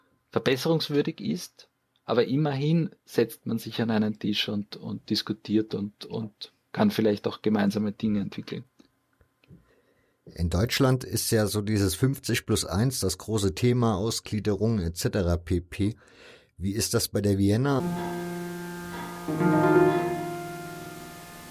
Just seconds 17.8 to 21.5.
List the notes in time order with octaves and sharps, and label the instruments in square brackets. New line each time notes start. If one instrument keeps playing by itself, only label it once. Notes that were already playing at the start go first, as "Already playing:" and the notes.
Already playing: [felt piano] F3
D#3
F3
D#4
F4
F4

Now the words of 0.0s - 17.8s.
verbesserungswürdig ist. Aber immerhin setzt man sich an einen Tisch und, und diskutiert und, und kann vielleicht auch gemeinsame Dinge entwickeln. In Deutschland ist ja so dieses 50 plus 1 das große Thema Ausgliederung etc. pp. Wie ist das bei der Vienna?